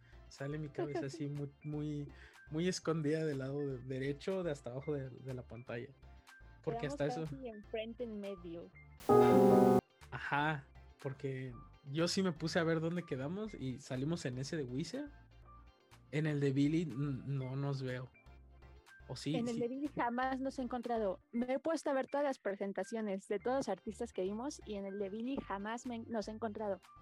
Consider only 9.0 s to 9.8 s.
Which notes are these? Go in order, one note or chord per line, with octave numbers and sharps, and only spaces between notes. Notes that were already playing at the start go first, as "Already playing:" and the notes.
B2 G#4
G3 C4
B2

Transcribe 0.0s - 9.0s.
sale mi cabeza así muy, muy, muy escondida del lado de- derecho, de hasta abajo de, de la pantalla. Porque hasta eso. enfrente en medio.